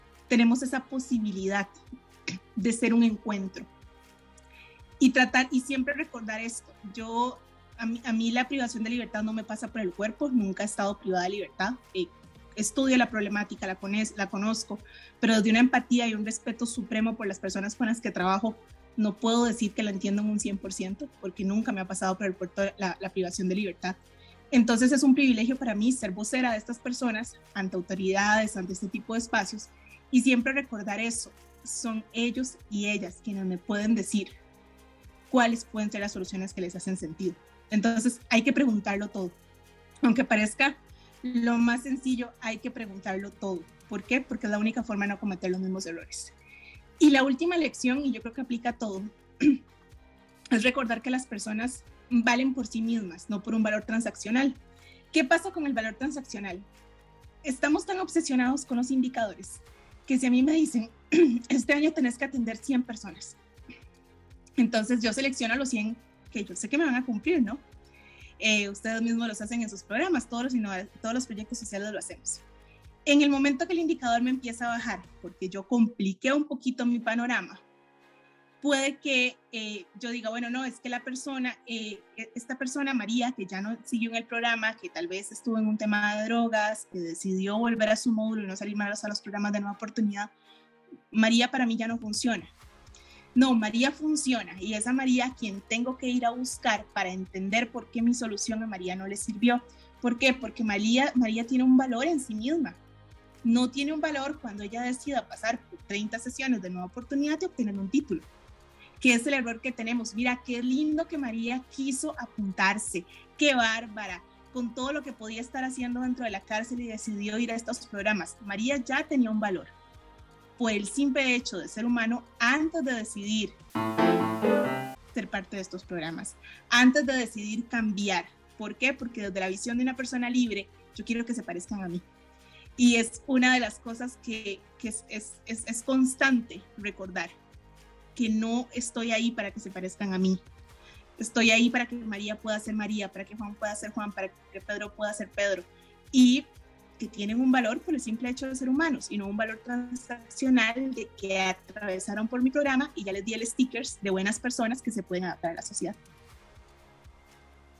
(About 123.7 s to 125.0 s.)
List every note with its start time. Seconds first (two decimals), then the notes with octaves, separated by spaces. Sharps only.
123.75 A2
123.98 F3 A3 C4 E4
124.20 A2
124.42 G#3 B3 D4
124.64 C3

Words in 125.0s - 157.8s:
ser parte de estos programas, antes de decidir cambiar. ¿Por qué? Porque desde la visión de una persona libre, yo quiero que se parezcan a mí. Y es una de las cosas que, que es, es, es constante recordar que no estoy ahí para que se parezcan a mí. Estoy ahí para que María pueda ser María, para que Juan pueda ser Juan, para que Pedro pueda ser Pedro. Y que tienen un valor por el simple hecho de ser humanos y no un valor transaccional de que atravesaron por mi programa y ya les di el stickers de buenas personas que se pueden adaptar a la sociedad.